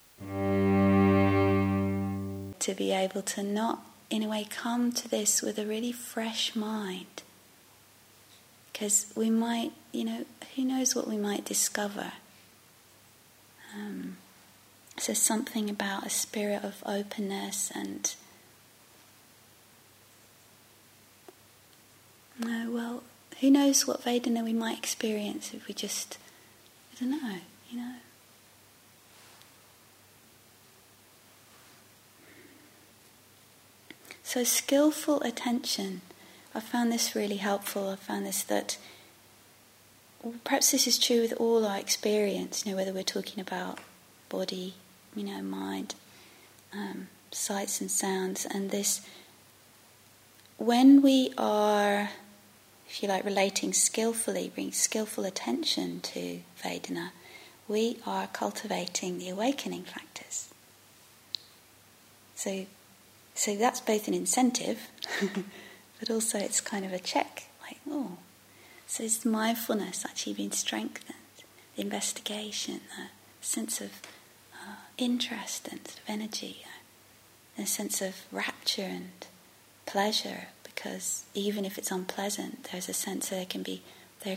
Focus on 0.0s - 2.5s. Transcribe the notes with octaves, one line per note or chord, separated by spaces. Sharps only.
G2 G3